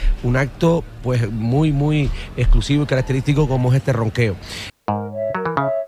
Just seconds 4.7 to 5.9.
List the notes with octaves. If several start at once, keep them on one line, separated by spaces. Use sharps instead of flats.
G#2 A#4
C#5 E5
F#3 A#4
E3
C#3 C#5 E5